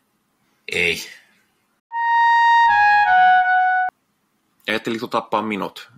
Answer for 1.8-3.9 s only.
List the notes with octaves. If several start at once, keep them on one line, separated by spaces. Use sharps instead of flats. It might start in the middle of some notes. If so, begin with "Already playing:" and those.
A#5
G#5
F#5
F#5